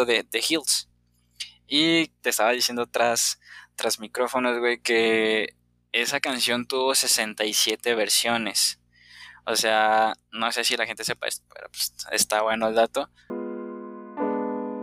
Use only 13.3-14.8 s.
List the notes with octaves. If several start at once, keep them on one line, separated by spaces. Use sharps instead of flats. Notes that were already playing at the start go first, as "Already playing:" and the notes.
Already playing: G#3 B3 F4
G#3 B3 D4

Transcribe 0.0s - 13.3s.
de, The Hills. Y te estaba diciendo tras, tras micrófonos, güey, que esa canción tuvo 67 versiones. O sea, no sé si la gente sepa esto, pero pues, está bueno el dato.